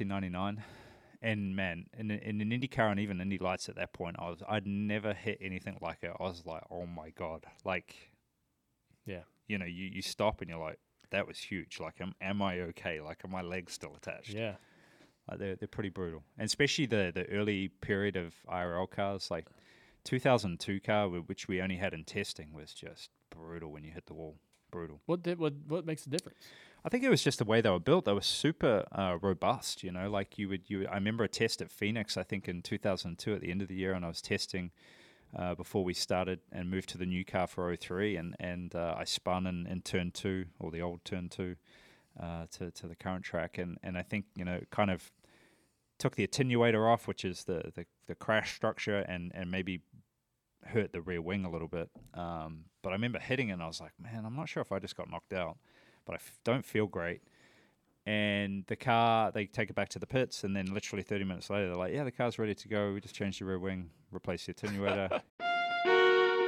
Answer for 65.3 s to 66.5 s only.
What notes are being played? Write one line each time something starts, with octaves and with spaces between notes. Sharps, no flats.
F5
F#4 A#4